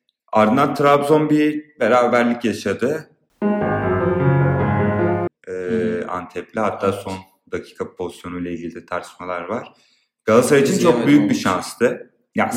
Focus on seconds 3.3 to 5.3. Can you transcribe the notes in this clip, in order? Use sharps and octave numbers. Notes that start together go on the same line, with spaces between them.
G#3
G#1
F#2
F3
C#3
F#1
G#2 G#4
G#3
F3 F4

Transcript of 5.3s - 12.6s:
Hı. Antep'le. Hatta Evet. son dakika pozisyonuyla ilgili de tartışmalar var. Galatasaray için çok büyük bir şanstı. Ya Hı.